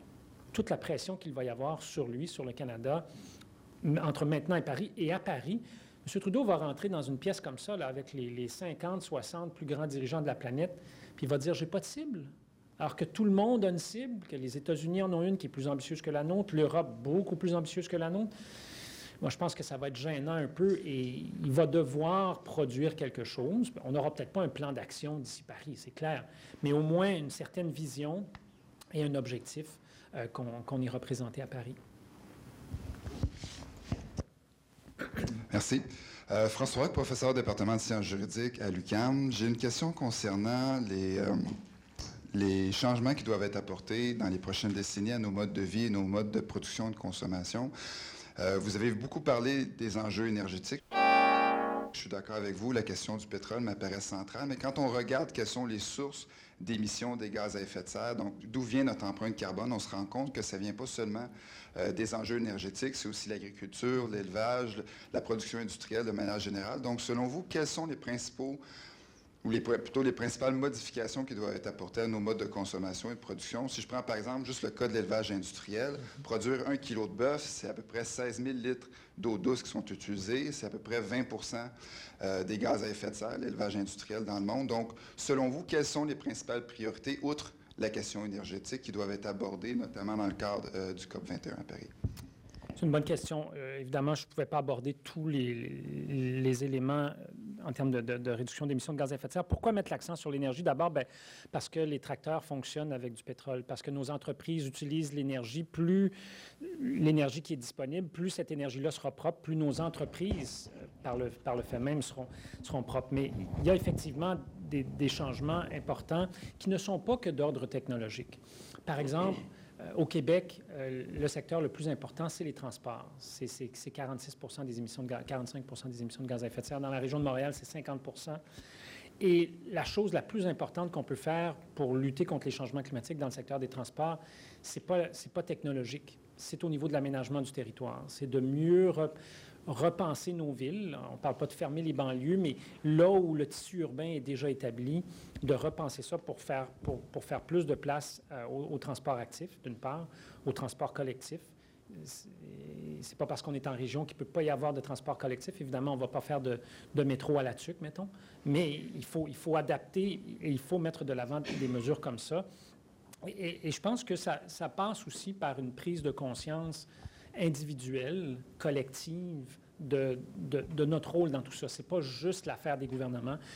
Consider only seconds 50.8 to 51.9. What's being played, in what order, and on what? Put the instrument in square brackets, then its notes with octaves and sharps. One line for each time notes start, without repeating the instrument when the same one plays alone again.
[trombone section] A#2 G#3 C#4 [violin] G4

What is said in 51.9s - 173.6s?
Je suis d'accord avec vous. La question du pétrole m'apparaît centrale. Mais quand on regarde quelles sont les sources d'émissions des gaz à effet de serre, donc d'où vient notre empreinte carbone, on se rend compte que ça vient pas seulement euh, des enjeux énergétiques, c'est aussi l'agriculture, l'élevage, la production industrielle de manière générale. Donc, selon vous, quels sont les principaux ou les, plutôt les principales modifications qui doivent être apportées à nos modes de consommation et de production. Si je prends par exemple juste le cas de l'élevage industriel, produire un kilo de bœuf, c'est à peu près 16 000 litres d'eau douce qui sont utilisés, c'est à peu près 20% euh, des gaz à effet de serre, l'élevage industriel dans le monde. Donc, selon vous, quelles sont les principales priorités, outre la question énergétique, qui doivent être abordées, notamment dans le cadre euh, du COP 21 à Paris? C'est une bonne question. Euh, évidemment, je ne pouvais pas aborder tous les, les éléments en termes de, réduction d'émissions de gaz à effet de serre. Pourquoi mettre l'accent sur l'énergie? D'abord, ben, parce que les tracteurs fonctionnent avec du pétrole, parce que nos entreprises utilisent l'énergie, plus l'énergie qui est disponible, plus cette énergie-là sera propre, plus nos entreprises, euh, par le, par le fait même, seront, seront propres. Mais il y a effectivement des, des changements importants qui ne sont pas que d'ordre technologique. Par exemple, au Québec, euh, le secteur le plus important, c'est les transports. C'est 46 des émissions de 45 des émissions de gaz à effet de serre. Dans la région de Montréal, c'est 50% Et la chose la plus importante qu'on peut faire pour lutter contre les changements climatiques dans le secteur des transports, ce n'est pas, pas technologique. C'est au niveau de l'aménagement du territoire. C'est de mieux repenser nos villes. On ne parle pas de fermer les banlieues, mais là où le tissu urbain est déjà établi, de repenser ça pour faire, plus de place euh, au, transport actif, d'une part, au transport collectif. C'est pas parce qu'on est en région qu'il ne peut pas y avoir de transport collectif. Évidemment, on ne va pas faire de, métro à la tuque, mettons, mais il faut, adapter et il faut mettre de l'avant des mesures comme ça. Et, je pense que ça passe aussi par une prise de conscience individuelle, collective, de, notre rôle dans tout ça. Ce n'est pas juste l'affaire des gouvernements,